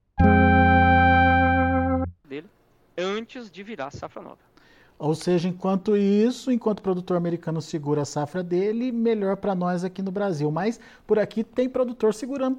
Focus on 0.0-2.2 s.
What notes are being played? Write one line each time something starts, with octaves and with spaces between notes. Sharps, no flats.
F2 G#3 C4 G5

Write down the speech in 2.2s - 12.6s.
dele antes de virar a safra nova. Ou seja, enquanto isso, enquanto o produtor americano segura a safra dele, melhor para nós aqui no Brasil. Mas por aqui tem produtor segurando